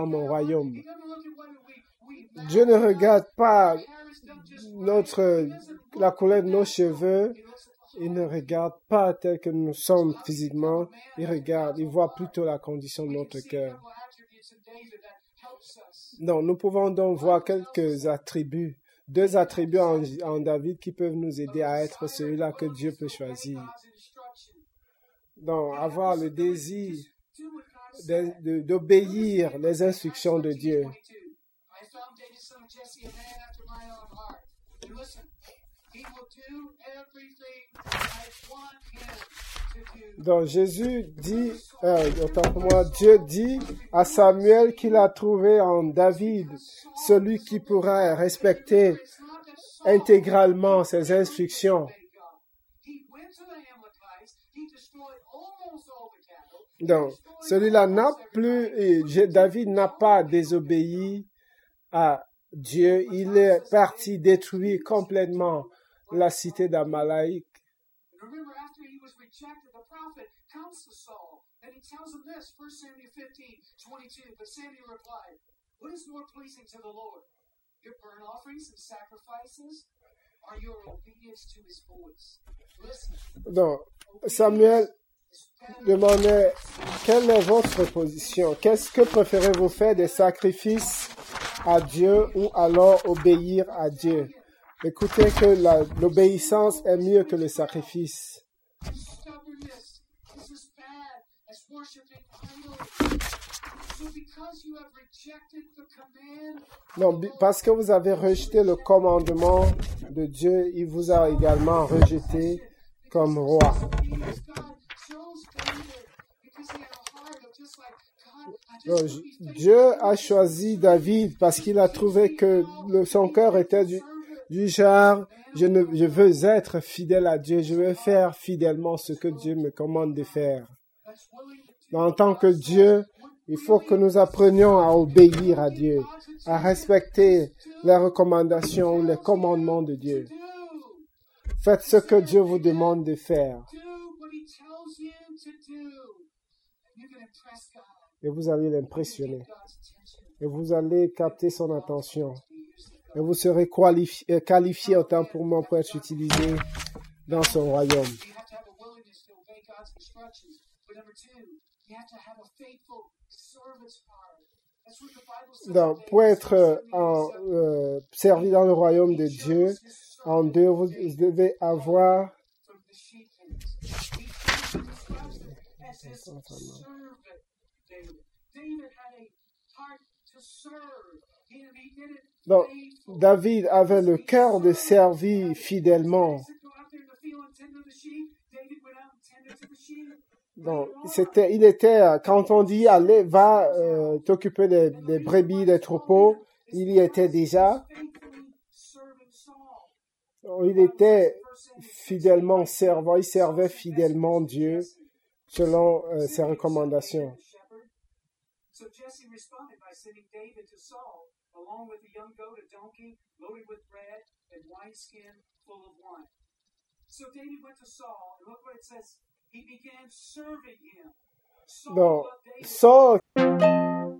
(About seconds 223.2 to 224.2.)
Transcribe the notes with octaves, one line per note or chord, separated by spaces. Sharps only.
F3 C4
G#4 D#5 A5